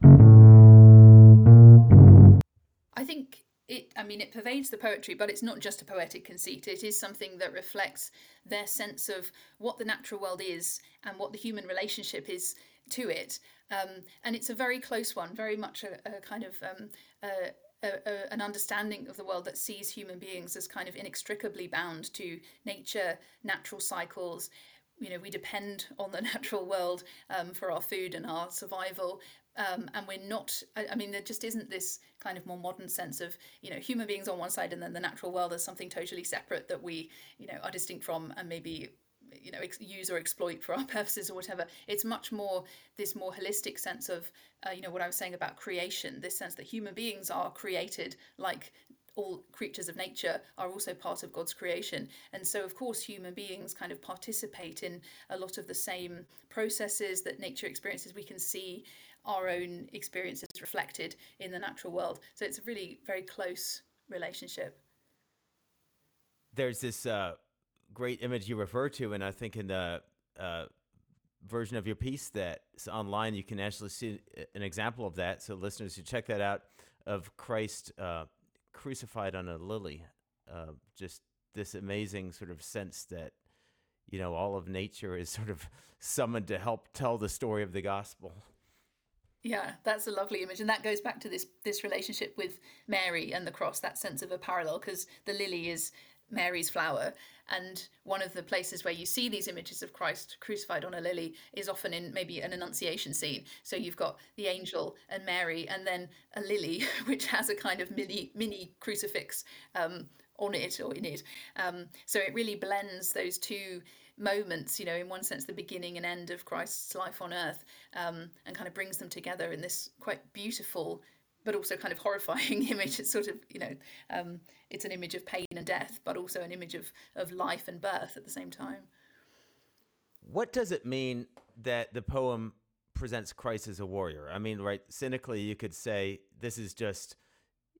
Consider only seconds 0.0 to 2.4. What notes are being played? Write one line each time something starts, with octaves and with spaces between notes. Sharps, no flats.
F#1 F#2 C#3
A2
A#2
F#1 G2 A#2 C#3